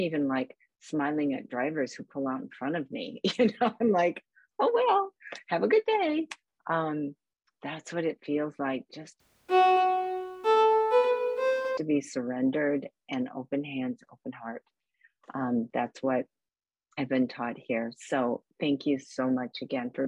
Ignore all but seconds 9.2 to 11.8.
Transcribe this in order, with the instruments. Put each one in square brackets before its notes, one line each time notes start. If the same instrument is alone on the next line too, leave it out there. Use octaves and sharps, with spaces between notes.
[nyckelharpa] F#4
A4
B4
C5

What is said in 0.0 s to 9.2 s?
even like smiling at drivers who pull out in front of me. You know, I'm like, oh, well, have a good day. Um, that's what it feels like just